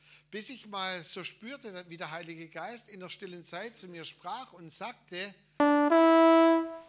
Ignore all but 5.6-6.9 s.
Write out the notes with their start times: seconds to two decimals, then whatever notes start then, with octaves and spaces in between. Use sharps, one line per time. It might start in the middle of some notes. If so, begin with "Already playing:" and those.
Already playing: D4
5.90 E4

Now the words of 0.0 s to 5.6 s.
bis ich mal so spürte, wie der Heilige Geist in der stillen Zeit zu mir sprach und sagte,